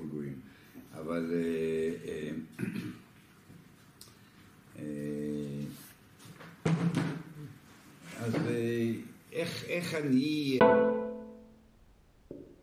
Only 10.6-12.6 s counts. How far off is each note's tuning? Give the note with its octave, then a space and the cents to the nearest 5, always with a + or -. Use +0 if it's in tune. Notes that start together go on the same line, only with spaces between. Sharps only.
A3 +0 C4 +0 B4 +0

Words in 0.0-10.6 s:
רגועים. אבל... אה, אה, אז איך, איך אני